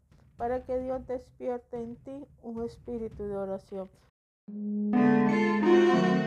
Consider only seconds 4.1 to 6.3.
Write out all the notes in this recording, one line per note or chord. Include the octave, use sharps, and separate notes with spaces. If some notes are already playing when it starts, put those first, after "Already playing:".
G#3
D3 A3 B3
F4 A4 C#7
C4 D#4 F4 F#4
D#3 F#3 A3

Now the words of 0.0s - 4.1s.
para que Dios despierte en ti un espíritu de oración.